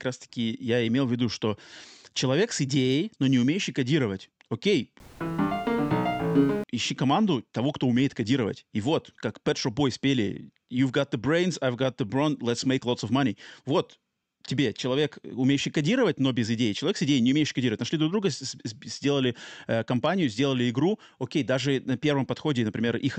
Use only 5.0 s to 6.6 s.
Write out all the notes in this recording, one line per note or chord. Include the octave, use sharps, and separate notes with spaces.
E3
G2
F5
A#3
D3
B1
F5
A1
C#3
G#3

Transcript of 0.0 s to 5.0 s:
раз-таки я имел в виду, что человек с идеей, но не умеющий кодировать. Окей,